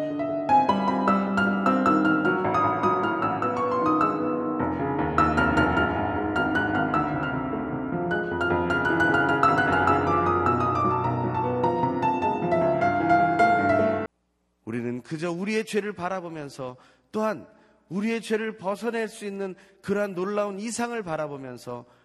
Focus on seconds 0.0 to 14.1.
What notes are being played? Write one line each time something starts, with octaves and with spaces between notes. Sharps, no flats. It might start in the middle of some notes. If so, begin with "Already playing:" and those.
Already playing: D3 D#5
D3
E5
D3
C4 G#5
G3 B5
C4 B5
G3 E6
G3
F6
G3
C4 E6
D#3 E6
D#3 F6
F#3 F6
A1
D#6
A1
F#3 D#6
A2 F6
A1 E6
B3 E6
C#6
B3
C6
D#3 D#6
G#3 E6
B3
D#3
F1
C#3
D#2
D#2 E6
F1 F6
F1 F6
G#2 F6
G#2
G#2
G#1 F6
G#2 F#6
G#1 F6
D2 E6
C3
F6
C3
A3
C3
F3
G#3 F#6
F2
F6
F2
C#3 F6
F#6
E3
F#6
C#3 F6
C#3 F6
E6
G#1
F#6
F#2 F6
C#3 E6
F3 D6
F#2 D#6
B2 E6
D#6
B1
D6
F#3
A5
B1 A#5
F#3
A5
B3
F3 A#5
C3 A#5
C3 A5
G#3 A5
F3
E5
C#2
G2 F5
E3
F5
E3
A3 F5
G2
E5
A3